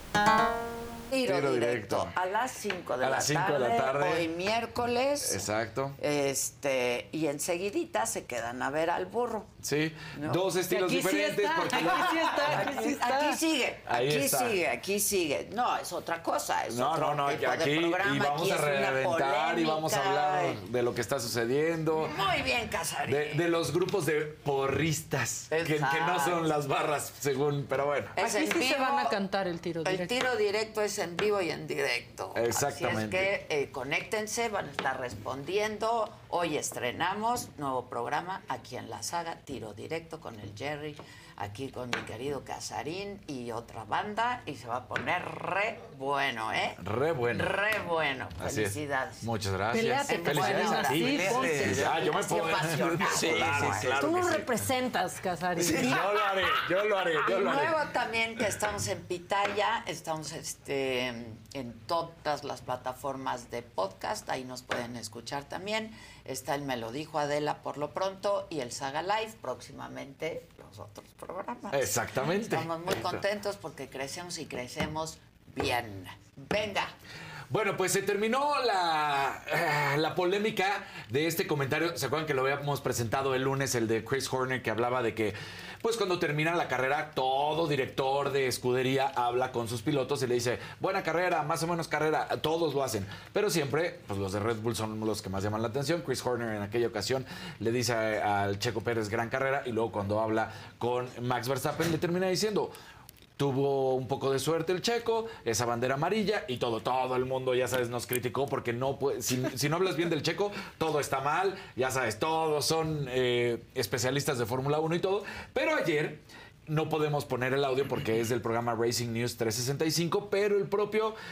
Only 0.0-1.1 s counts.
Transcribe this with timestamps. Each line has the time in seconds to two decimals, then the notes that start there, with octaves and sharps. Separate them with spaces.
0.15 G#3
0.26 A3
0.38 A#3